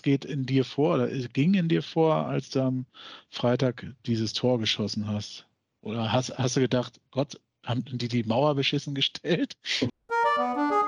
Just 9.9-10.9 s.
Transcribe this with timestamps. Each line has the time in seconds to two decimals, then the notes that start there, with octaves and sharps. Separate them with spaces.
10.10 A#4
10.24 D5
10.38 B3
10.56 D4
10.71 G#4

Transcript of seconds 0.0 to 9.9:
geht in dir vor oder ging in dir vor, als du am Freitag dieses Tor geschossen hast? Oder hast, hast du gedacht, Gott, haben die die Mauer beschissen gestellt?